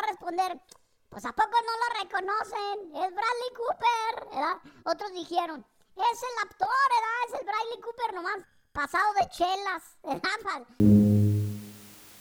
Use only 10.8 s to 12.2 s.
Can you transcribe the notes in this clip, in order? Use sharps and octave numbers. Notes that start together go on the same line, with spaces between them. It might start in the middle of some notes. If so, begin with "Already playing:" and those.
Already playing: G#2